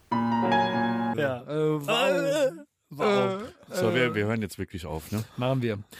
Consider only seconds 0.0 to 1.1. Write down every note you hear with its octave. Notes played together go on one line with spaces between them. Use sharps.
A#2 B5
A#5
F#3 A#3
G#5
A#2